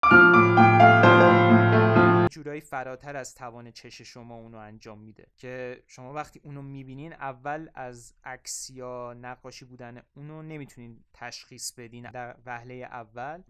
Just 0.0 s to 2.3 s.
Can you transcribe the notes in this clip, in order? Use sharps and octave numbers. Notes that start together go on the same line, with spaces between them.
D6
F3 F6
A2 D6
A2 G5
A3 F5
F3 C5
C5
A2
A2
A3
F3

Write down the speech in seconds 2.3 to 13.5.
جورایی فراتر از توان چش شما اونو انجام میده. که شما وقتی اونو می‌بینین اول از عکس یا نقاشی بودن اونو نمی‌تونین تشخیص بدین در وهله اول